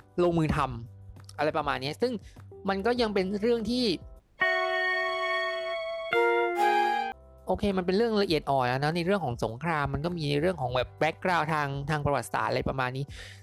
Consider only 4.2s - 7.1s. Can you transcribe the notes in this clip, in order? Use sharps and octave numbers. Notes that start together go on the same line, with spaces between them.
F#4 E5 C#6
E5
F4 A#4 F5
A#3 G#4 G5 G#5